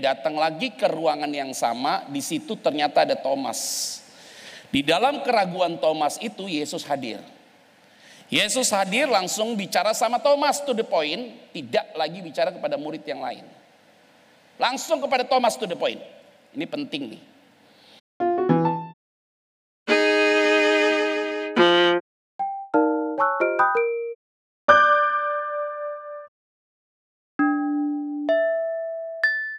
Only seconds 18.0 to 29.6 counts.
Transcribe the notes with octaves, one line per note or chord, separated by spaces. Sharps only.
F4
F#4
E3
A5
D#4 G#4
F3
G5
D#4 A#4 D5 F5 A5 F6
C#5 G#5 A5 C#6 E6 F#6
F4 G4 C5 D#5 F6 D7
G5 B5 D#6 F#6 G6
A#4 D7
D5 D6 F#6 G6
D4
E5
A6